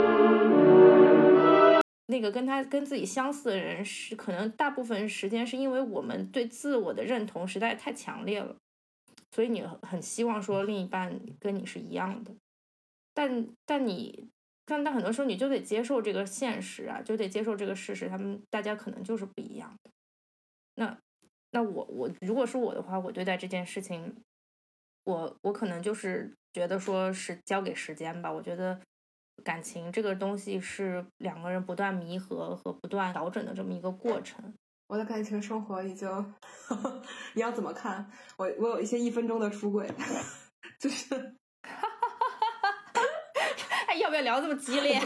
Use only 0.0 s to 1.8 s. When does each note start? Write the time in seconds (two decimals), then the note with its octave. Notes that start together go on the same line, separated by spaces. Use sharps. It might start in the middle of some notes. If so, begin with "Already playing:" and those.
Already playing: A3 D4 F4 G#4
0.53 D#3 F#3 A#3 D4 F#4
1.40 D#4 G4 B4 E5